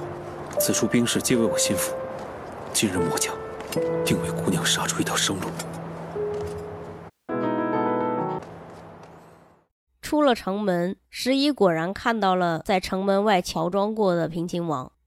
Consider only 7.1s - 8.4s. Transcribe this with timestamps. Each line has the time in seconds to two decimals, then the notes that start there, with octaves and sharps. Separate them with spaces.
7.29 B2 G#3 B3 E4
7.43 D#4
7.58 E4
7.73 B2 G#3 B3 A4
7.86 B4
8.01 A4
8.17 D#3 F#3